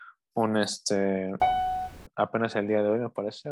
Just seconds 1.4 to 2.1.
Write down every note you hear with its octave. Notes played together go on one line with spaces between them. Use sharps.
F#5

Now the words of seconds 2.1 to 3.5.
apenas el día de hoy, me parece,